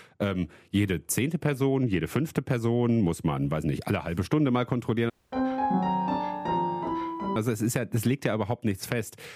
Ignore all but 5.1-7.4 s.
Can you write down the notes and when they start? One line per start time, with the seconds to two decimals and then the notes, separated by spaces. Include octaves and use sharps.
5.32 C4 G5
5.58 G#5
5.70 F#3
5.82 A#5
6.08 D4 A5
6.45 F3 A#5
6.82 E4 B5
7.20 G3 B5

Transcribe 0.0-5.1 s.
ähm, jede zehnte Person, jede fünfte Person muss man, weiß nicht, alle halbe Stunde mal kontrollieren.